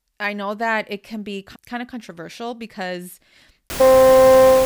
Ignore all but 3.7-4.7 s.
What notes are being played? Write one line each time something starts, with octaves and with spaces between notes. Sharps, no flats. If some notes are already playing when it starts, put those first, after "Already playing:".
C4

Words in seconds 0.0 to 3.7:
i know that it can be kind of controversial because